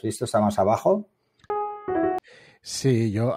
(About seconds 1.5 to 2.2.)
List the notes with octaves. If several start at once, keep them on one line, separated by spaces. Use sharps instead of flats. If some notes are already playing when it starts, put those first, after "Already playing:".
Already playing: G#4
F#4
E4
F#4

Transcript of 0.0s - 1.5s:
visto, está más abajo.